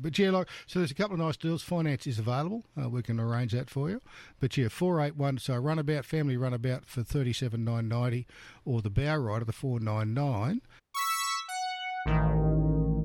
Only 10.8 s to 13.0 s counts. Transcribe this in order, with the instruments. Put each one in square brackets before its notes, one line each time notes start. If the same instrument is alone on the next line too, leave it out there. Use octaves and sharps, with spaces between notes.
[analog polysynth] C#6 E6 B6
F#5
A1 D#3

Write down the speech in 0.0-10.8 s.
But yeah, like so, there's a couple of nice deals. Finance is available. Uh, we can arrange that for you. But yeah, four eight one. So runabout family runabout for thirty seven nine ninety, or the bow rider the four nine nine